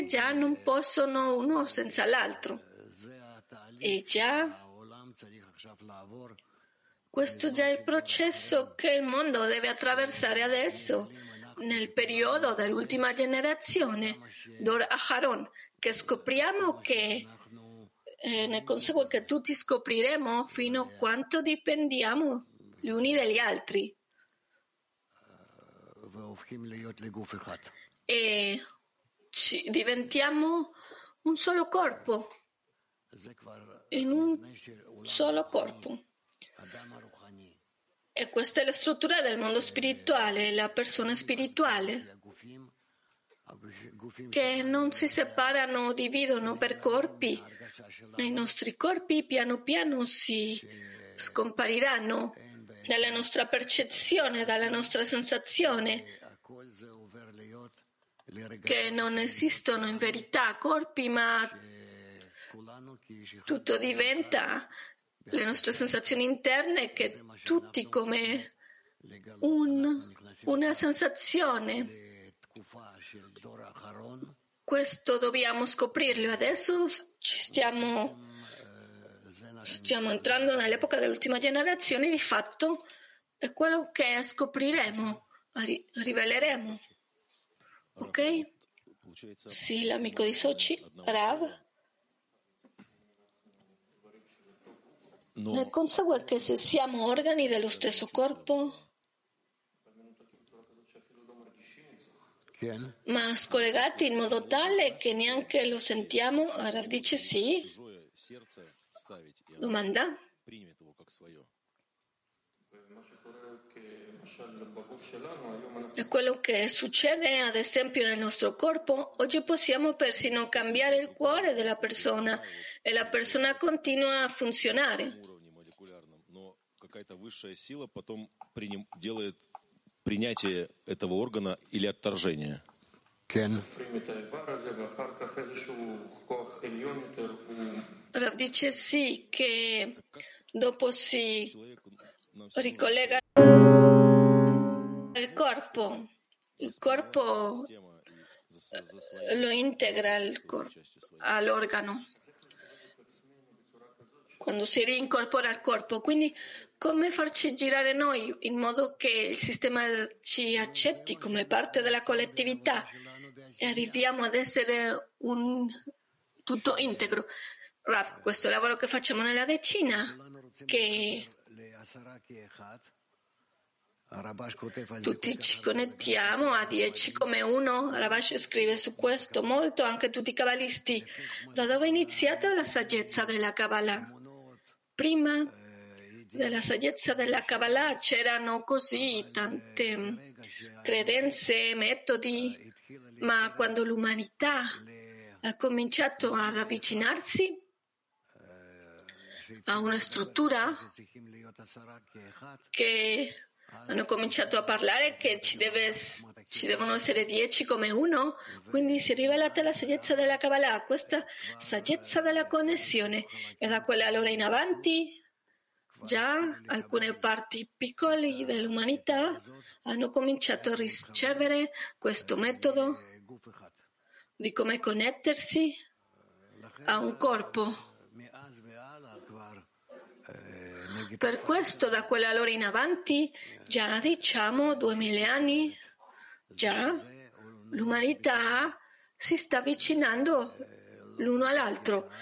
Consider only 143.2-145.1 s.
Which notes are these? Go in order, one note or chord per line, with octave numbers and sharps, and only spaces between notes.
C3 G#3 C#4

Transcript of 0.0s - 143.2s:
già non possono uno senza l'altro. E già questo già è il processo che il mondo deve attraversare adesso nel periodo dell'ultima generazione, Dor Aharon, che scopriamo che eh, ne consegue che tutti scopriremo fino a quanto dipendiamo gli uni dagli altri. E diventiamo un solo corpo, in un solo corpo. E questa è la struttura del mondo spirituale, la persona spirituale, che non si separano, dividono per corpi. Nei nostri corpi piano piano si scompariranno dalla nostra percezione, dalla nostra sensazione, che non esistono in verità corpi, ma tutto diventa le nostre sensazioni interne che tutti come un, una sensazione. Questo dobbiamo scoprirlo. Adesso stiamo, stiamo entrando nell'epoca dell'ultima generazione, di fatto è quello che scopriremo, riveleremo. Ok? Sì, l'amico di Sochi, Rav. Ne consegue che se siamo organi dello stesso corpo, ma scollegati in modo tale che neanche lo sentiamo, Rav dice sì. Domanda? È quello che succede ad esempio nel nostro corpo. Oggi possiamo persino cambiare il cuore della persona e la persona continua a funzionare. принятие этого органа или отторжение. Rav dice sì che dopo si ricollega